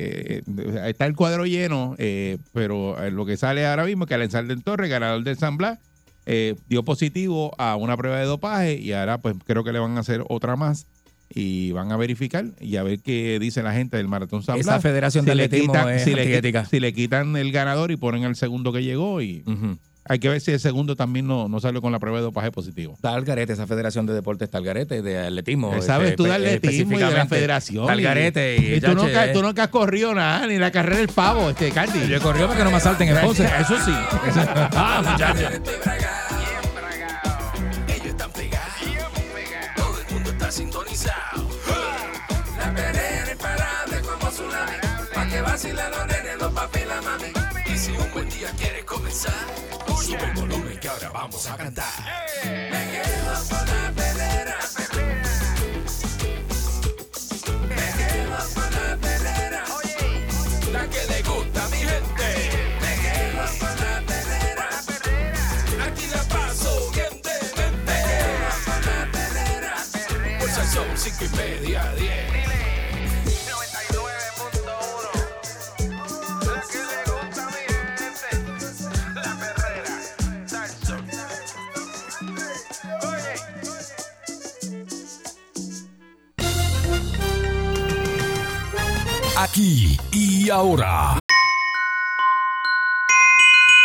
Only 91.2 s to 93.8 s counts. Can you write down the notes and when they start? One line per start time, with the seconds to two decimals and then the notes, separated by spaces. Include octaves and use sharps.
91.29 C6 A#6 C#7
91.74 F#6
92.19 C6
92.65 F#6
93.09 C6 C7 D#7
93.39 D#7 F#7
93.54 F#6
93.69 D#7 F#7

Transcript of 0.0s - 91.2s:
eh, está el cuadro lleno, eh, pero lo que sale ahora mismo es que Alenzar del Torre, ganador del San Blas, eh, dio positivo a una prueba de dopaje y ahora pues creo que le van a hacer otra más y van a verificar y a ver qué dice la gente del Maratón San Esa federación de le quitan- es si, le, si quitan el ganador y ponen al segundo que llegó y hay que ver si el segundo también no, no salió con la prueba de dopaje positivo. Está al garete, esa federación de deportes está al garete, de atletismo. Sabes tú de atletismo y de la federación. Y-. Y, y tú, nunca, eh, tú nunca has corrido nada, ni la carrera del pavo, este Candy. Yo he corrido para que no me asalten en Ponce. Eso sí. ah, muchachos. Buen día quieres comenzar, sube el volumen que ahora vamos a cantar. Me quedo con la perrera. Me quedo con la perrera. La que le gusta a mi gente. Me quedo con la perrera. Aquí la paso bien de mente. Me quedo con la perrera. Por son cinco y media, diez. Aquí y ahora.